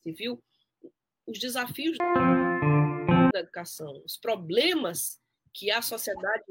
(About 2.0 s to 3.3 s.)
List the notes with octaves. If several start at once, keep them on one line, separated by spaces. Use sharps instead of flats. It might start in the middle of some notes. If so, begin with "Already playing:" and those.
Already playing: F4
F3 C4
D3
F3 C4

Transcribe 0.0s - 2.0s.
civil os desafios